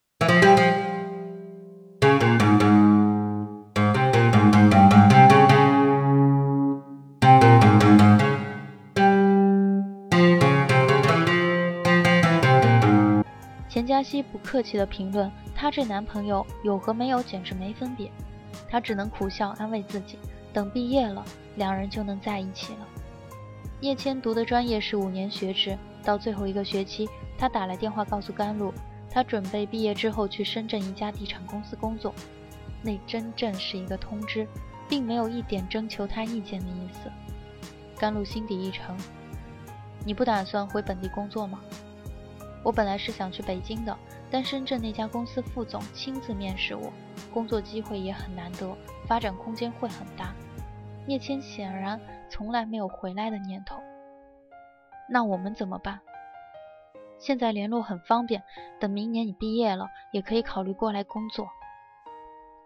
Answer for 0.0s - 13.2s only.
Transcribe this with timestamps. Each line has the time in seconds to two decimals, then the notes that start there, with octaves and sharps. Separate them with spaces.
0.21 E3
0.28 F3
0.42 G3
0.57 F3
2.02 C#3
2.21 A#2
2.40 G#2
2.60 G#2
3.76 G#2
3.94 C3
4.13 A#2
4.33 G#2
4.53 G#2
4.71 G2
4.91 G#2
5.10 C3
5.30 C#3
5.49 C#3
7.22 C3
7.41 A#2
7.61 G#2
7.80 G#2
7.99 G#2
8.19 C#3
8.96 G3
10.12 F3
10.41 C#3
10.69 C3
10.88 C#3
11.03 C#3
11.08 E3
11.27 F3
11.85 F3
12.05 F3
12.23 E3
12.43 C3
12.62 A#2
12.82 G#2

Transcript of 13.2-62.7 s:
钱嘉熙不客气地评论：“她这男朋友有和没有简直没分别。”她只能苦笑安慰自己，等毕业了，两人就能在一起了。叶谦读的专业是五年学制，到最后一个学期，他打来电话告诉甘露，他准备毕业之后去深圳一家地产公司工作。那真正是一个通知，并没有一点征求他意见的意思。甘露心底一沉：“你不打算回本地工作吗？”我本来是想去北京的，但深圳那家公司副总亲自面试我，工作机会也很难得，发展空间会很大。聂谦显然从来没有回来的念头。那我们怎么办？现在联络很方便，等明年你毕业了，也可以考虑过来工作。